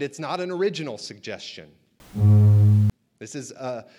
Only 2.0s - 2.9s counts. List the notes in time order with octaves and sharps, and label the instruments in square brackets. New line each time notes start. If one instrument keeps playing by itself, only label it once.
[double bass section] G#2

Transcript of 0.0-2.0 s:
it's not an original suggestion.